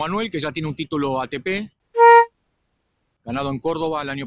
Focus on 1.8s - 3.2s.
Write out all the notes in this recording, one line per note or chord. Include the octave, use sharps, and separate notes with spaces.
A#4